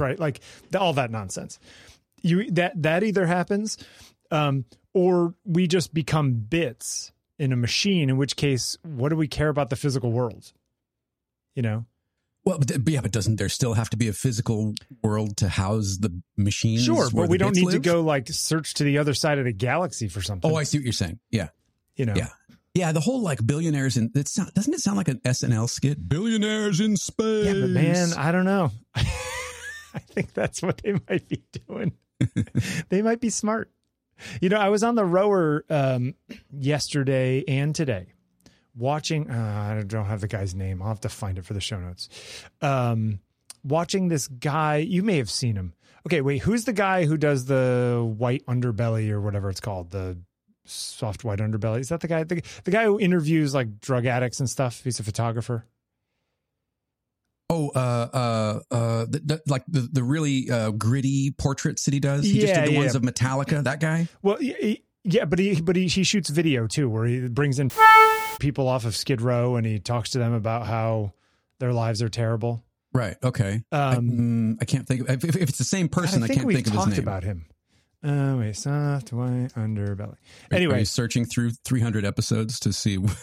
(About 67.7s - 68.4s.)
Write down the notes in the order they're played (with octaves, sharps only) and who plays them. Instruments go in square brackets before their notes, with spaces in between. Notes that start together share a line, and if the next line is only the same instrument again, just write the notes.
[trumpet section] A4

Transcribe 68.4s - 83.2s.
people off of Skid Row and he talks to them about how their lives are terrible. Right. Okay. I, Um, mm, I can't think. Of, if, if it's the same person, I, I can't think of his talked name. about him. Uh, wait, soft white underbelly. Anyway, searching through 300 episodes to see.